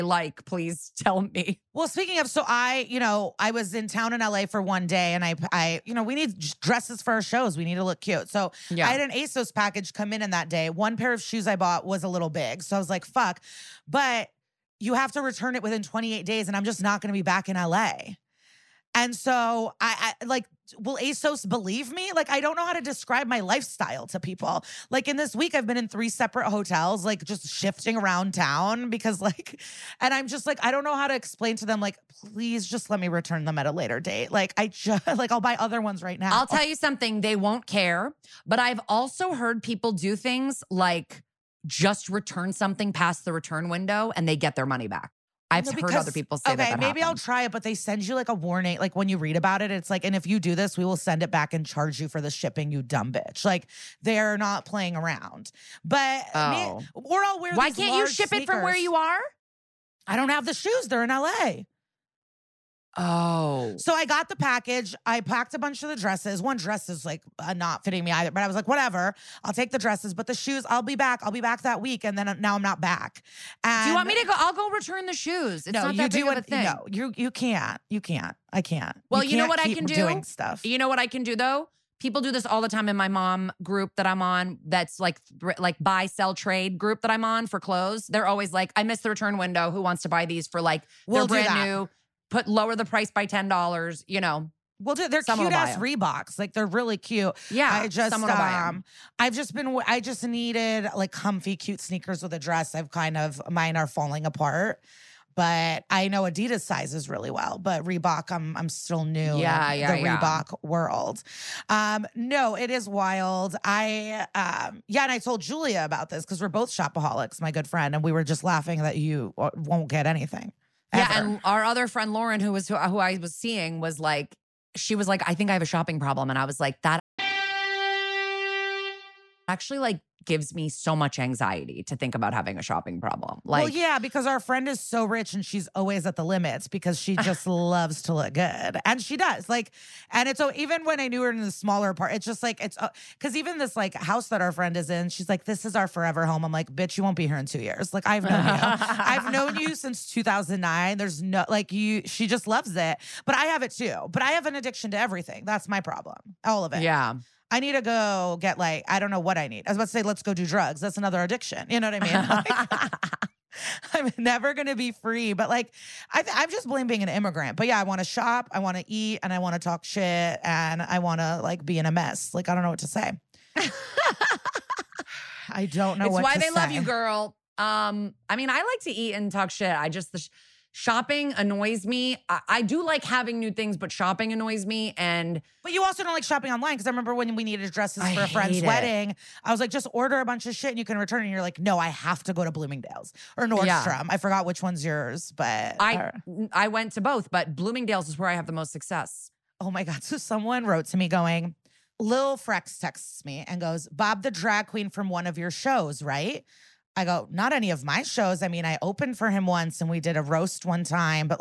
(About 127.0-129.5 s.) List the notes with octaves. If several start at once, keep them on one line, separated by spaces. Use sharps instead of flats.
G4 G5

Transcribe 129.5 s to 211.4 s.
actually like gives me so much anxiety to think about having a shopping problem. Like, well, yeah, because our friend is so rich and she's always at the limits because she just loves to look good. And she does. Like, and it's so even when I knew her in the smaller part, it's just like, it's oh, because even this like house that our friend is in, she's like, this is our forever home. I'm like, bitch, you won't be here in two years. Like, I've known you. I've known you since 2009. There's no, like, you, she just loves it. But I have it too. But I have an addiction to everything. That's my problem. All of it. yeah. I need to go get like, I don't know what I need. I was about to say, let's go do drugs. That's another addiction. You know what I mean? Like, I'm never going to be free, but like, I, I'm just blame being an immigrant. But yeah, I want to shop, I want to eat, and I want to talk shit, and I want to like be in a mess. Like, I don't know what to say. I don't know it's why they love you, girl. Um, I mean, I like to eat and talk shit. I just the sh- shopping annoys me. I, I do like having new things, but shopping annoys me. And But you also don't like shopping online because I remember when we needed dresses I for a friend's it. wedding, I was like, just order a bunch of shit and you can return. it. And you're like, no, I have to go to Bloomingdale's or Nordstrom. Yeah. I forgot which one's yours, but I or- I went to both, but Bloomingdale's is where I have the most success. Oh my God. So someone wrote to me going, Lil Frex texts me and goes, Bob the drag queen from one of your shows, right? I go, not any of my shows. I mean, I opened for him once and we did a roast one time, but